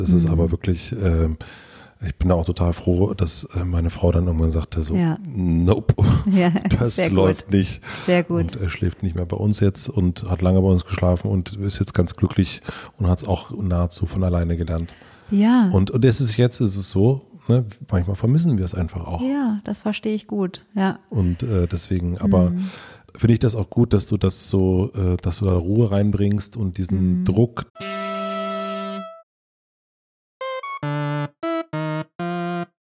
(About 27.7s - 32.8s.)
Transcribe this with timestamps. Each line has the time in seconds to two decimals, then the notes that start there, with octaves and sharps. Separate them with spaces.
27.81 G3 E5
30.41 C5
30.63 C#6
30.83 D3
31.43 E4
31.73 D#3
32.19 F3